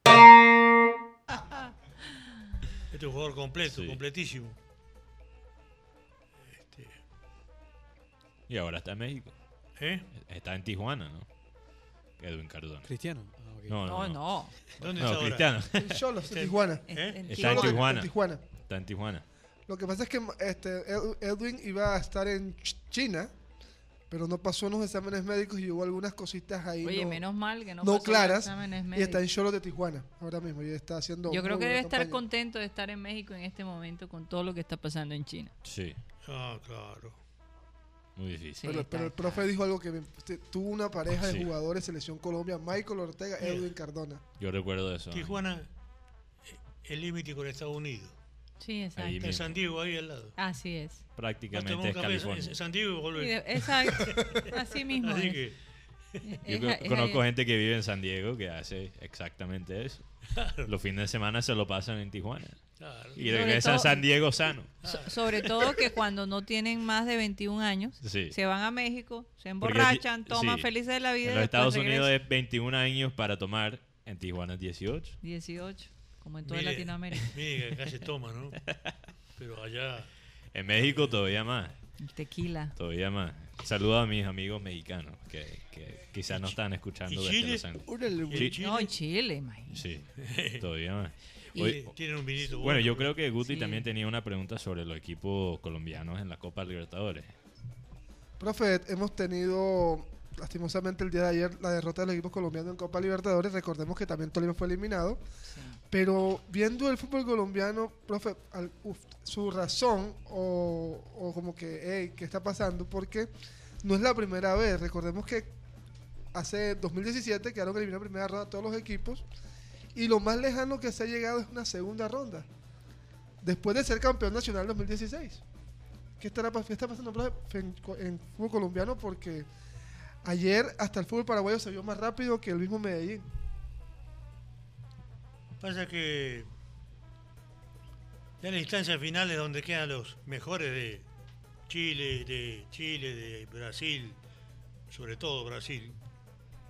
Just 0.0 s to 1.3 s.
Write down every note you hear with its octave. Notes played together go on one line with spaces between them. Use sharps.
A#3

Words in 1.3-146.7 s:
Este es un jugador completo, Sí. completísimo. Este, Y ahora está en México. ¿eh? Está en Tijuana, ¿no? Edwin Cardona. Cristiano. Ah. No, No, no. no. ¿Dónde No, está? Cristiano. El Cholos de Tijuana. ¿Eh? Está en Tijuana. de Tijuana. Está en Tijuana. Lo que pasa es que este, Ed- Edwin iba a estar en Ch- China, pero no pasó unos exámenes médicos y hubo algunas cositas ahí Oye, no, menos mal que no, no pasó los claras. exámenes Y está en médicos. Cholos de Tijuana ahora mismo y está haciendo. Yo creo que debe estar contento de estar en México en este momento con todo lo que está pasando en China. Sí. Ah, claro. Muy difícil. Pero, pero el profe dijo algo que me- tuvo una pareja Sí. de jugadores selección Colombia, Michael Ortega. Edwin Cardona. Yo recuerdo eso. Tijuana, eh, el límite con Estados Unidos. Sí, exacto. Ahí En mismo. San Diego, ahí al lado. Así es. Prácticamente es café California. en San Diego y de- exacto. Así mismo. Así es. que, Yo Es- co- es- conozco es- gente que vive en San Diego que hace exactamente eso. Los fines de semana se lo pasan en Tijuana. claro. Y regresa a San Diego sano. so- sobre todo que cuando no tienen más de 21 años, Sí. se van a México, se Porque emborrachan, ti- toman sí. felices de la vida. En los Estados Unidos es 21 años para tomar, en Tijuana es 18. 18, como en toda Mire, Latinoamérica. Mire que acá se toma, ¿no? Pero allá. En México todavía más, tequila. todavía más. Saludo a mis amigos mexicanos que, que quizás no están escuchando ¿Y desde Chile? Los Ángeles. Órale, ¿Y Sí. Chile? No, en Chile, imagínate. Sí, todavía más. Hoy- Tienen un vinito bueno, yo creo que Guti Sí. también tenía una pregunta sobre los equipos colombianos en la Copa Libertadores. Profe, hemos tenido lastimosamente el día de ayer la derrota del equipo colombiano en Copa Libertadores. Recordemos que también Tolima fue eliminado. Pero viendo el fútbol colombiano, profe, al- uf, su razón o, o como que, hey, ¿qué está pasando? Porque no es la primera vez. Recordemos que hace 2017 quedaron eliminados en primera ronda todos los equipos. Y lo más lejano que se ha llegado es una segunda ronda. Después de ser campeón nacional en 2016. ¿Qué, estará, qué está pasando profe, en fútbol colombiano? Porque ayer hasta el fútbol paraguayo se vio más rápido que el mismo Medellín. Pasa que ya en la instancia final es donde quedan los mejores de Chile, de Chile, de Brasil, sobre todo Brasil.